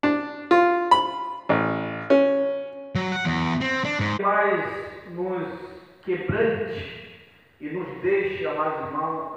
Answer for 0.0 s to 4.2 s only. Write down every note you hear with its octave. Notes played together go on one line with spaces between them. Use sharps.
D4
F4
B5
A1
C#4
F#3
F#5
E2
C4
D4
G#2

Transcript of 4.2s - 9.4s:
mais nos quebrante e nos deixe, amados irmãos,